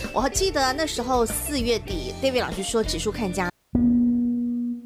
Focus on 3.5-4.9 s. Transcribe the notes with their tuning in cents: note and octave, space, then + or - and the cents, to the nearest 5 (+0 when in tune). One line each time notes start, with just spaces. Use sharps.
B3 -45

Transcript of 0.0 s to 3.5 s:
我还记得那时候四月底，David 老师说指数看家。